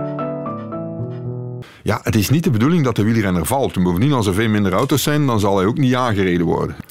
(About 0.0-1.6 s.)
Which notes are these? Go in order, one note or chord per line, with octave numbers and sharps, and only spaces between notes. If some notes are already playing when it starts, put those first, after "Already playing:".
Already playing: D3 F#3 E5 E6
B3 E5 E6
A2 D5 D6
E3 E5 E6
B2
B2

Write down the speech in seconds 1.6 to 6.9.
Ja, het is niet de bedoeling dat de wielrenner valt. Bovendien, als er veel minder auto's zijn, dan zal hij ook niet aangereden worden.